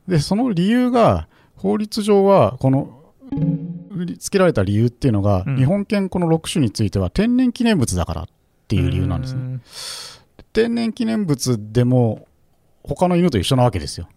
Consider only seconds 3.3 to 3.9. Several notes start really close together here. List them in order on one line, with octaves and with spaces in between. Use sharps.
C#4 D#3 F3